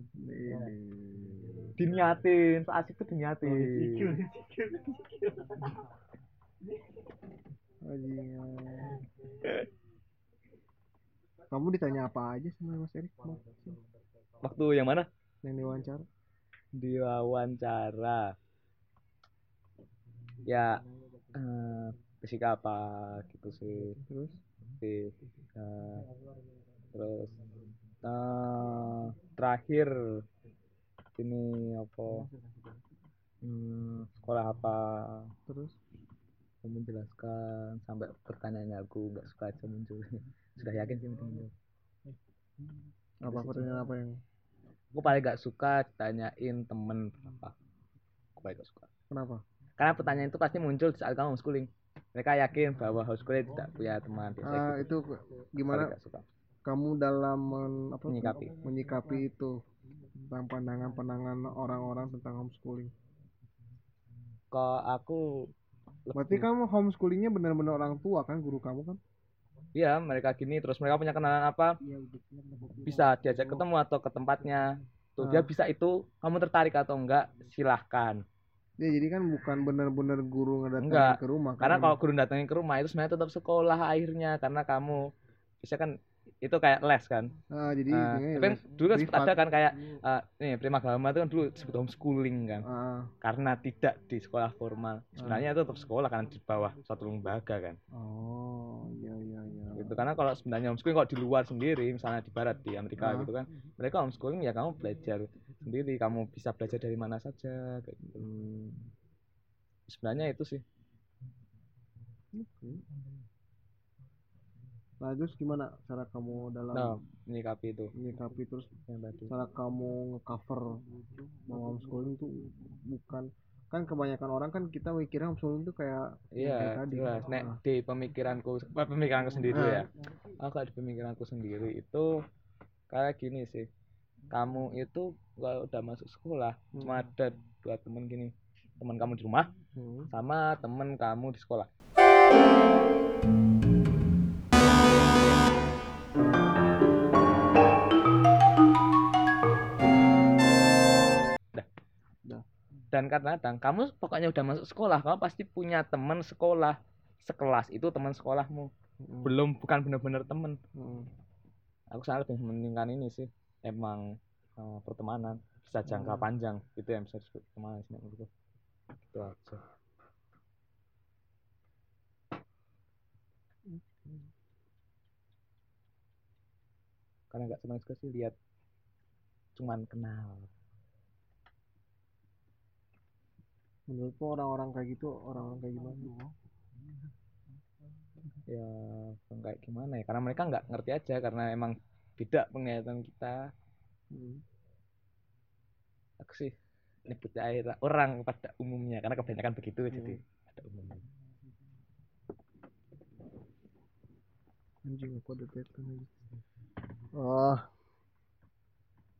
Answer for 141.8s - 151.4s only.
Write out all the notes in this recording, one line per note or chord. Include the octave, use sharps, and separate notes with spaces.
F4 G4 C5 D5 E5 F#5
F#3 A3 A#3 C4 C#4
A2
A#1
D#2
F2
D2 B3
B2 D3
F3 D6 G6
F2
D3 G3
F1 G2 C#6
G#1 D4 A#4 G5 G#5 E7
E4
B2
F5
G5
D#4
B5
C#6
F#5
G#6
A#2
C3 F#3 A#3 F5
D#2 C5 A5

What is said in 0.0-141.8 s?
Ini. diniatin so asik tuh diniatin Bajingan. Kamu ditanya apa aja sama Mas Erik? Waktu yang mana Yang diwawancara? diwawancara ya eh, basic apa gitu sih. Terus? eh, terus eh, terakhir ini apa? Hmm, sekolah apa? Terus? Menjelaskan sampai pertanyaannya aku nggak suka aja muncul. Sudah yakin sih muncul Apa pertanyaan apa yang? aku paling gak suka ditanyain temen apa aku paling gak suka. Kenapa? karena pertanyaan itu pasti muncul saat kamu homeschooling mereka yakin bahwa homeschooling tidak punya teman Ah, gitu. itu gimana gak suka kamu dalam men- apa, Menyikapi. menyikapi itu tentang pandangan-pandangan orang-orang tentang homeschooling. kok aku Berarti kamu homeschoolingnya benar-benar orang tua kan guru kamu kan? iya mereka gini terus mereka punya kenalan apa bisa diajak ketemu atau ke tempatnya tuh dia Ah. bisa itu kamu tertarik atau enggak silahkan Ya jadi kan bukan benar-benar guru ngedatengin Enggak, ke rumah kan? karena kalau guru datangin ke rumah itu sebenarnya tetap sekolah akhirnya karena kamu bisa kan itu kayak les kan. Ah, jadi Nah, ini tapi kan les dulu kan sempat ada kan kayak eh, nih prima agama itu kan dulu disebut homeschooling kan. Ah, karena tidak di sekolah formal. Sebenarnya itu tetap sekolah kan di bawah satu lembaga kan. Oh, iya iya iya. gitu karena kalau sebenarnya homeschooling kalau di luar sendiri misalnya di barat di Amerika Ah. gitu kan mereka homeschooling ya kamu belajar sendiri kamu bisa belajar dari mana saja kayak gitu. Hmm. sebenarnya itu sih Nah, terus gimana cara kamu dalam nah menyikapi itu menyikapi terus yang tadi cara kamu ngecover bahwa homeschooling tuh bukan kan kebanyakan orang kan kita mikirnya homeschooling tuh kayak Iya, kayak tadi. jelas. Nek Ah. di pemikiranku, apa, pemikiranku sendiri Ah. ya. Aku di pemikiranku sendiri itu kayak gini sih. Kamu itu kalau udah masuk sekolah, cuma ada dua temen gini. Teman kamu di rumah Hmm. sama temen kamu di sekolah.